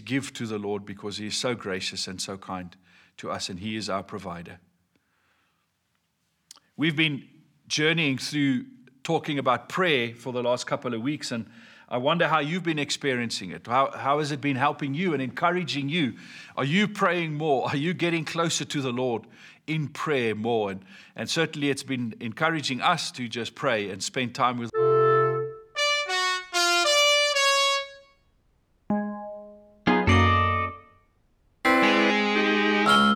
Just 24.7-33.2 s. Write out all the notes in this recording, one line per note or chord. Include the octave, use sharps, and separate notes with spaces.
C3 F4 A4
D5
F#4
F4
D5
C#5
G#3
F#3 B3 D#4 F4 G#4
F#2 A#3 A4 D5 D#5 C7
C4 E4 B4 D5 C7
G#3
D#4 G4
C#2 C#4 B5 E6 F6 G7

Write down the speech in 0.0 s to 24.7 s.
give to the Lord because He is so gracious and so kind to us, and He is our provider. We've been journeying through talking about prayer for the last couple of weeks, and I wonder how you've been experiencing it. How, how has it been helping you and encouraging you? Are you praying more? Are you getting closer to the Lord in prayer more? And, and certainly it's been encouraging us to just pray and spend time with